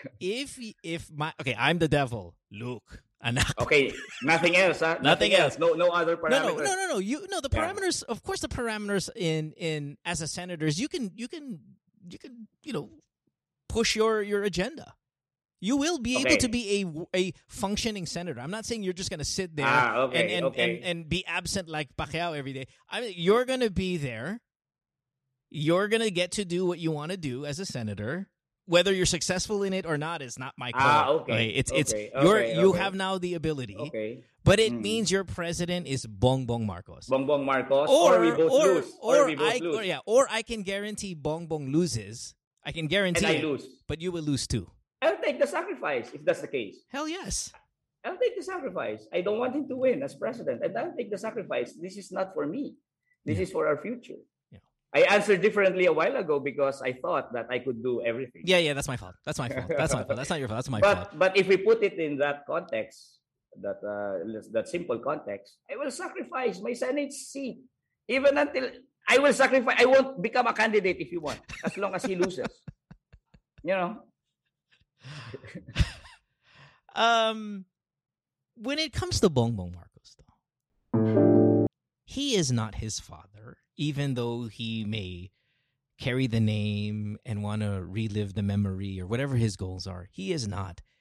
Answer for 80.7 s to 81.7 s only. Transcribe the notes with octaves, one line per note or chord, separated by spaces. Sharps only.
A2
F3 A3 D4 G4
A2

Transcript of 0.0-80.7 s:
if if my okay, I'm the devil. Luke, anak. Okay, nothing else, huh? Nothing else. No no other parameters. no, no, no, no. You no the Yeah. parameters. Of course, the parameters in in as a senators, you can you can you can you know push your your agenda. You will be able to be a a functioning senator. I'm not saying you're just going to sit there Ah, okay, and and, okay. and and be absent like Pacquiao every day. I mean, you're going to be there. You're going to get to do what you want to do as a senator. Whether you're successful in it or not is not my call. Ah, okay, It's it's okay, you're okay, you have now the ability. Okay. But it Mm. means your president is Bongbong Marcos. Bongbong Marcos or, we both or, lose. Or, or we both I, lose. Or, yeah, or I can guarantee Bongbong loses. I can guarantee and I it, lose. but you will lose too. I'll take the sacrifice if that's the case. Hell yes. I'll take the sacrifice. I don't want him to win as president. And I'll take the sacrifice. This is not for me. This Yeah. is for our future. Yeah. I answered differently a while ago because I thought that I could do everything. Yeah, yeah, that's my fault. That's my fault. That's my fault. That's not your fault. That's my but fault. but if we put it in that context, that uh, that simple context, I will sacrifice my Senate seat even until I will sacrifice. I won't become a candidate if you want, as long as he loses. You know, Um, when it comes to Bongbong Marcos, though,